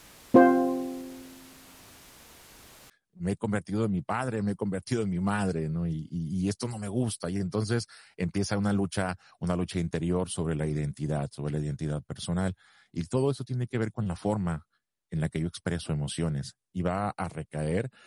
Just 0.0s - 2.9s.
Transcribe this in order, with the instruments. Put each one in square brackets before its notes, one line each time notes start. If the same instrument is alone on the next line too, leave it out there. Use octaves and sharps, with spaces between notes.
[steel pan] C4 F4 C5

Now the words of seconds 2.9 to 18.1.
me he convertido en mi padre, me he convertido en mi madre, ¿no? Y, y, esto no me gusta. Y entonces empieza una lucha, una lucha interior sobre la identidad, sobre la identidad personal. Y todo eso tiene que ver con la forma en la que yo expreso emociones. Y va a recaer